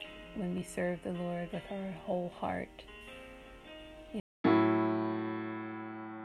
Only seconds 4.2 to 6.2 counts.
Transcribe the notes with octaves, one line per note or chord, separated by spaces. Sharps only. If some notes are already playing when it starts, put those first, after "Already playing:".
A2 F#3 E4